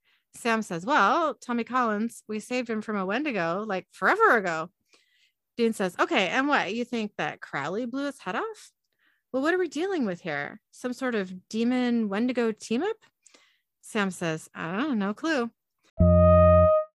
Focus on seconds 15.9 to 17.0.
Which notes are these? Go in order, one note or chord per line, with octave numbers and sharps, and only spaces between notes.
F2 D#5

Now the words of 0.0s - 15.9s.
Sam says, Well, Tommy Collins, we saved him from a Wendigo like forever ago. Dean says, Okay, and what? You think that Crowley blew his head off? Well, what are we dealing with here? Some sort of demon Wendigo team up? Sam says, I don't know, no clue.